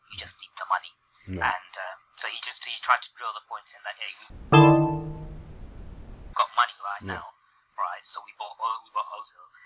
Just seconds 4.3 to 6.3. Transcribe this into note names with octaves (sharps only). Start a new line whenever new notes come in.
D3 D#3 E4 A5 C6 E7